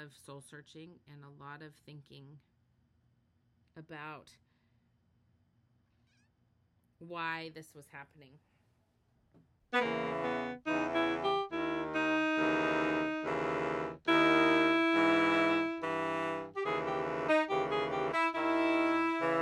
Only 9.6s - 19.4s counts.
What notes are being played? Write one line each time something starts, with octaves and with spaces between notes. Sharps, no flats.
B3
E2 C#3 E3 A#3
B3
E2 C#3 E3 D#4
E4
G4
D#2 D#3 E4
D#4
D#2 C#3 E3
D#2 C#3 E3
D#2 D#3 E4
G#2 E3
G2 E3
G4
D#2 C#3 E3 G#4
G4
D#4
D#2 C#3 E3 G4
G#4
G4
E4
D#2 D#3 E4
C#3 E3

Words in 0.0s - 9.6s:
of soul searching and a lot of thinking about why this was happening.